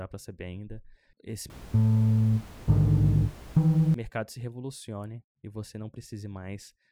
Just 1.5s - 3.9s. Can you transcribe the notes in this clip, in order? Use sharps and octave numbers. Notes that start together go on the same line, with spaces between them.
A2
A#1 G#2 D3 D#3
D#3 E3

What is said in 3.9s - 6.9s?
mercado se revolucione e você não precise mais